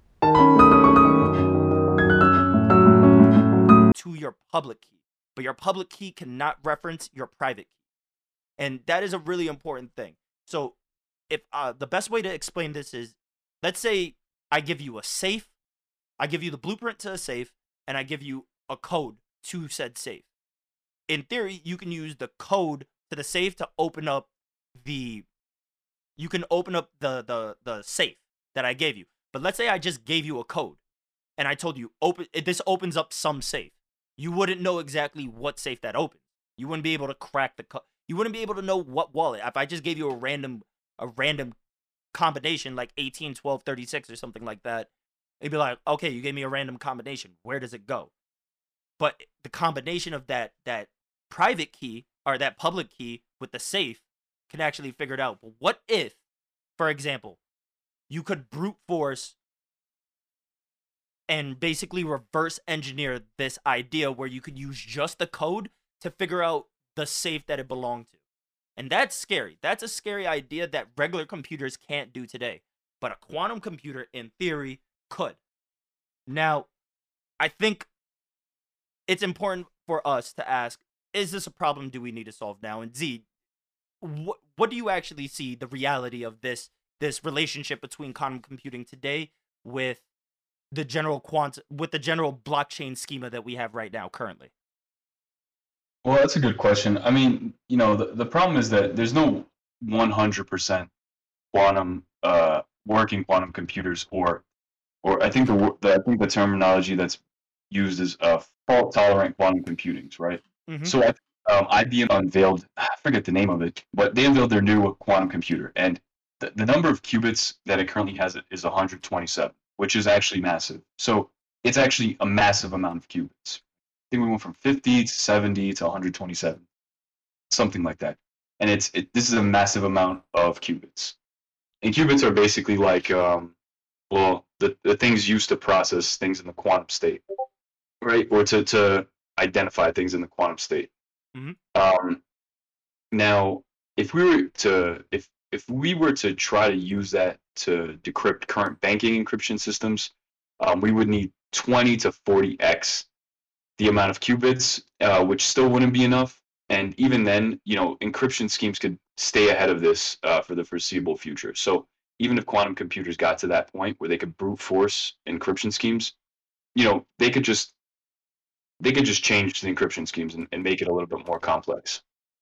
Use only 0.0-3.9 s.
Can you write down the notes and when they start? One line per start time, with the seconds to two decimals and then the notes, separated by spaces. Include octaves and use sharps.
0.22 D#3 A5
0.35 B5
0.39 C#4
0.55 A3 D#6
0.71 C#4 D#6
0.84 C#4 C#6
0.96 D#6
1.05 D#3
1.21 F#2
1.38 F#2
1.54 D#3
1.71 D#3
1.88 F#3
1.98 G#6
2.04 F#2
2.10 F#6
2.21 C#4 E6
2.37 C#4
2.53 A2
2.70 F#3 E6
2.86 A2
3.03 C#4
3.19 A2
3.36 A2
3.52 F#3
3.69 A2 D#6